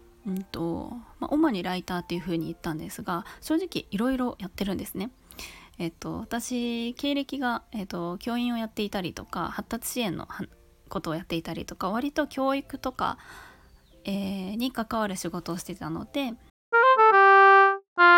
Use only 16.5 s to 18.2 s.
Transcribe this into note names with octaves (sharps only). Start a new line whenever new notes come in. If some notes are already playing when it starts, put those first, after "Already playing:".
A#4
C5
A4
G4
F4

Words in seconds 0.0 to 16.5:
うんとまあ、主にライターっていう風に言ったんですが正直いろいろやってるんですね。えっと、私経歴が、えっと、教員をやっていたりとか発達支援のことをやっていたりとか割と教育とか、えー、に関わる仕事をしてたので